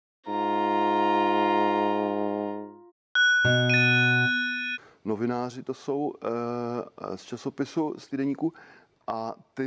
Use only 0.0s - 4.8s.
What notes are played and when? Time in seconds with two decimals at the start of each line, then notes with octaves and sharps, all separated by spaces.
0.27 G#2 F4 A#5
3.15 F#6
3.45 B2
3.70 A6 D#7